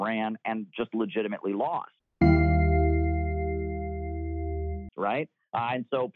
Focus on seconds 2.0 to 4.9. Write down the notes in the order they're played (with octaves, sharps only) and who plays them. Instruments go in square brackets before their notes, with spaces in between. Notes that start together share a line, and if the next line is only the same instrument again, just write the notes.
[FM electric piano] D#2 G3 E4 G4 F5 C7